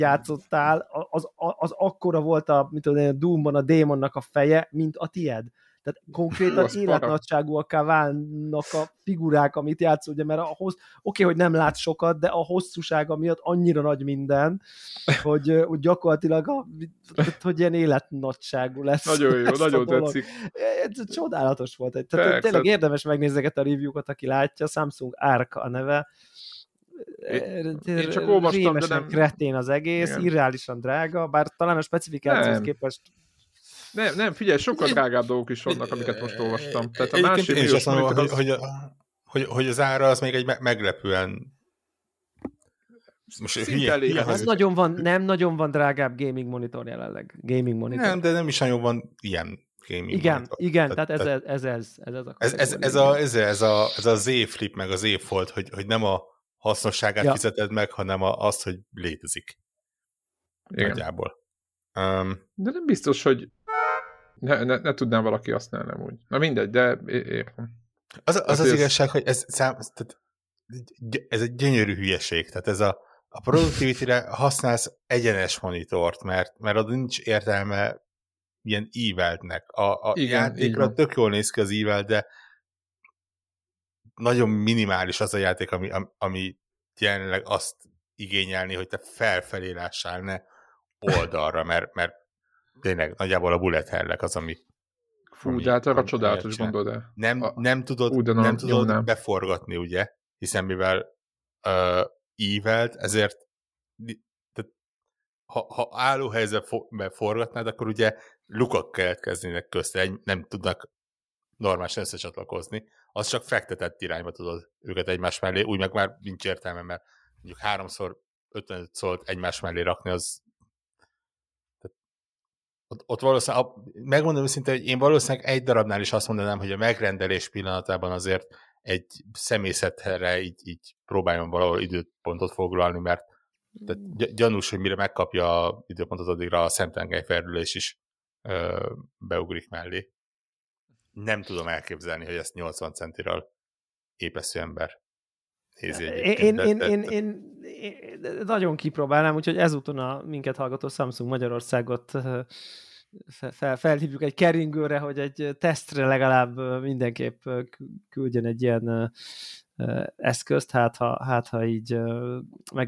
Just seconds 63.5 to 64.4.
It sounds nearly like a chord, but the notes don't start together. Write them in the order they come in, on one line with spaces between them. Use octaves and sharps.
A4 F#5 A#4 D#5 C5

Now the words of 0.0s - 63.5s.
játszottál, az, az, akkora volt a, mint tudom, a Doomban a démonnak a feje, mint a tied. Tehát konkrétan életnagyságúakká válnak a figurák, amit játsz, ugye, mert ahhoz, oké, okay, hogy nem látsz sokat, de a hosszúsága miatt annyira nagy minden, hogy, hogy gyakorlatilag a, hogy ilyen életnagyságú lesz. Nagyon jó, nagyon tetszik. Ez csodálatos volt. Tehát tényleg érdemes megnézni a review-kat, aki látja, Samsung Arc a neve, én, csak olvastam, de nem... kretén az egész, Igen. irreálisan drága, bár talán a specifikációhoz képest nem, nem, figyelj, sokkal drágább dolgok is vannak, amiket most olvastam. Tehát a másik én is azt mondom, hogy, hogy, hogy, hogy az ára az még egy meglepően most hülye, hülye, az nagyon van, nem nagyon van drágább gaming monitor jelenleg. Gaming monitor. Nem, de nem is nagyon van ilyen gaming Igen, monitor. igen, tehát, tehát ez, ez, ez, ez, ez, a ez, ez, ez, a, ez, ez, a, ez a Z Flip meg a Z Fold, hogy, hogy nem a hasznosságát ja. fizeted meg, hanem azt, hogy létezik. Igen. Nagyjából. Um, de nem biztos, hogy